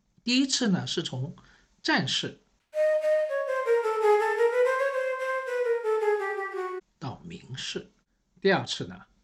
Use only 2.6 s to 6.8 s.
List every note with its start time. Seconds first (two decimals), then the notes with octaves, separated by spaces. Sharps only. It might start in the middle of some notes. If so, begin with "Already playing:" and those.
2.74 D#5
3.02 D#5
3.29 C#5
3.47 C5
3.65 A#4
3.83 A4
4.01 G#4
4.20 A4
4.37 A#4
4.52 B4
4.65 C5
4.79 C#5
4.93 C5
5.19 C5
5.47 B4
5.64 A#4
5.83 A4
6.01 G#4
6.19 G4
6.37 G4
6.51 G4
6.55 F#4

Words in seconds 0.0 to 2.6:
第一次呢，是从战士